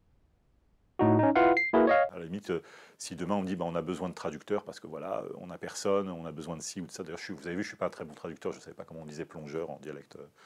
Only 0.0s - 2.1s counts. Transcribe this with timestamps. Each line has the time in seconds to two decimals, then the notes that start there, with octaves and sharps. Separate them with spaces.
0.99 A2 D#4 F#4
1.19 C#4 D#4
1.36 E4 F4 B4 F5 F#5
1.57 C7
1.73 A#3 E4 F#4 G#4 A#4 B4
1.87 C#5 D#5 F5